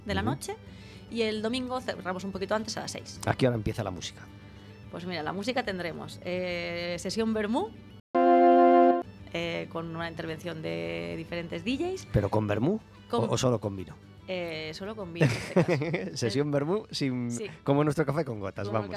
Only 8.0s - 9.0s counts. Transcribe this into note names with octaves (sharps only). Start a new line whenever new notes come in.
C4 F4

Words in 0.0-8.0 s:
de la noche y el domingo cerramos un poquito antes a las 6. ¿A qué hora empieza la música? Pues mira, la música tendremos eh, sesión Bermú